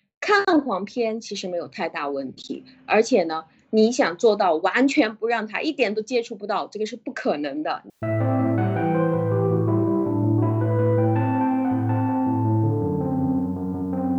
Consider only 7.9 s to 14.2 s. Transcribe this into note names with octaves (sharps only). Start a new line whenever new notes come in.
A2 E5
C4 D5
A2 E5
G3 F#5
E3 G5
E3 C5
A2 B4
E3 G4
A2 F#4
G3 E4
G3
A2 D4
A2
F#4
A2 E4
A2 B4
A2 B4
A2 G5
C4 A5
C4
G5
C4
F#5
A2
C4 A5
C4
A2
A2
D3
F#2
C4
F#2
F#2
F#2
F#2
C4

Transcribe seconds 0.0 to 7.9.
看黄片，其实没有太大问题。而且呢，你想做到完全不让他一点都接触不到，这个是不可能的。